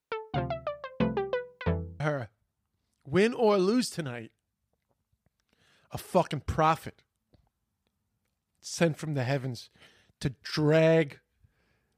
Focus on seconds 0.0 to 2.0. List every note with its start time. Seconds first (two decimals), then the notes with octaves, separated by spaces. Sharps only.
0.12 A4
0.34 D2 C3 F3 F5
0.50 E5
0.67 D5
0.84 C5
1.00 C2 C3 F3 A3 B4
1.17 G4
1.33 B4
1.61 B4
1.66 F2 E3 G3 A4